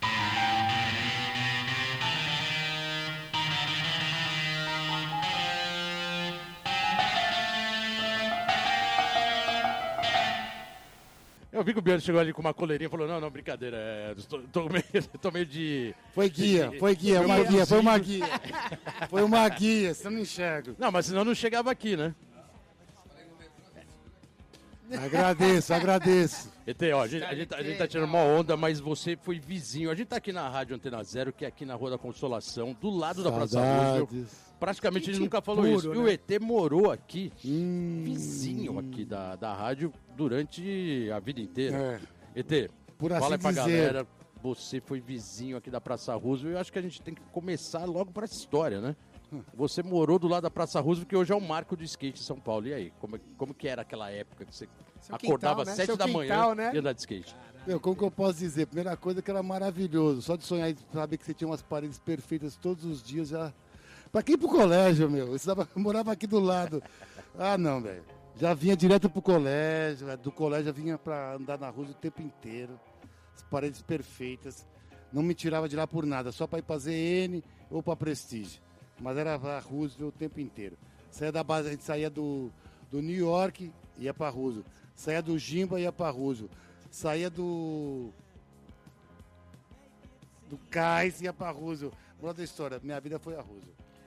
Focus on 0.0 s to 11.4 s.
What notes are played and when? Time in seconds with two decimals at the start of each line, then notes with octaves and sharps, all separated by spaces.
0.03 A2 B5
0.16 G#2 A#5
0.31 A2
0.36 G5
0.52 G5
0.69 B2
0.77 A#2
0.84 A2
0.92 A#2
1.02 B2
1.35 B2
1.68 C3
2.01 E3 A5
2.15 D#3
2.27 D3
2.40 D#3
3.34 D#3 A#5
3.51 D3
3.68 D#3
3.84 E3
4.01 D#3
4.13 E3
4.26 D#3
4.67 A#5
4.89 A5
5.12 G#5
5.23 F#3
5.33 F3 G5
6.66 F#3 G5
6.83 G#5
6.99 A3 F#5
7.07 G#3
7.15 A3 F5
7.32 A3
7.99 E5
8.15 E5
8.31 F5
8.49 G#3 F#5
8.57 A3
8.65 A#3 G5
8.82 G5
8.98 F#5
9.15 F5
9.31 E5
9.48 F5
9.64 F#5
9.81 E5
9.98 F5
10.03 A#3
10.09 F5
10.15 A3 F#5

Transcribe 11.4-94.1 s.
Eu vi que o Biano chegou ali com uma coleirinha e falou: Não, não, brincadeira. É, tô, tô meio, tô meio de. Foi guia, foi guia, Foi uma um guia, foi uma guia. Foi uma guia, você não enxerga. Não, mas senão não chegava aqui, né? Agradeço, agradeço. ET, ó, a gente, a gente, tá- a gente tá tirando uma onda, mas você foi vizinho. A gente tá aqui na Rádio Antena Zero, que é aqui na Rua da Consolação, do lado da Praça. Saudades. Praticamente Que nunca falou puro, isso. E né? o ET morou aqui, Hum, vizinho aqui da, da rádio, durante a vida inteira. é. ET, Por fala assim aí pra galera, você foi vizinho aqui da Praça Roosevelt. Eu acho que a gente tem que começar logo pra essa história, né? Você morou do lado da Praça Roosevelt, que hoje é o marco do skate em São Paulo. E aí, como, é- como que era aquela época que você Seu acordava quintal, às né? Seu da quintal, manhã né? e andar de skate? Meu, como que eu posso dizer? Primeira coisa que era maravilhoso. Só de sonhar e saber que você tinha umas paredes perfeitas todos os dias já. Pra quem ir pro colégio, meu? Eu morava aqui do lado. Ah, não, velho. Já vinha direto pro colégio. é, Do colégio já vinha pra andar na rua o tempo inteiro. As paredes perfeitas. Não me tirava de lá por nada, só pra ir pra ZN ou pra Prestige. Mas era a Roosevelt o tempo inteiro. Saía da base, a gente saía do, do New York, ia pra Roosevelt. Saía do Jimba, ia pra Roosevelt. Saía do. Do Cais, ia pra Roosevelt. Moral da história, minha vida foi a Roosevelt.